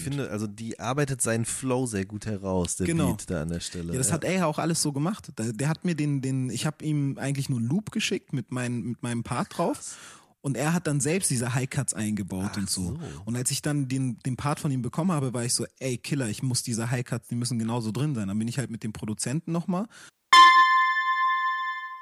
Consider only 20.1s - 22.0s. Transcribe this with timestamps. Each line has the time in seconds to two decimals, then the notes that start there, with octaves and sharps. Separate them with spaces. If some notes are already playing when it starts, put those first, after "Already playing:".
20.33 C6 A6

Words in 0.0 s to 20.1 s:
Ich finde, also die arbeitet seinen Flow sehr gut heraus, der Genau. Beat da an der Stelle. Ja, das hat er ja auch alles so gemacht. Der, der hat mir den, den, ich habe ihm eigentlich nur einen Loop geschickt mit, mein, mit meinem Part drauf. Und er hat dann selbst diese High-Cuts eingebaut Ach und so. so. Und als ich dann den, den Part von ihm bekommen habe, war ich so, ey, Killer, ich muss diese High-Cuts, die müssen genauso drin sein. Dann bin ich halt mit dem Produzenten nochmal,